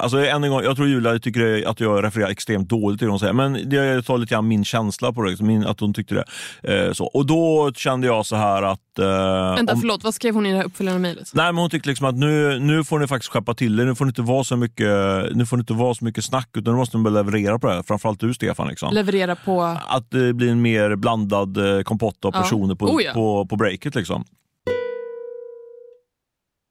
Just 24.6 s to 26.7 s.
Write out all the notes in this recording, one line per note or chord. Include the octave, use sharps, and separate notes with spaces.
A#4 B4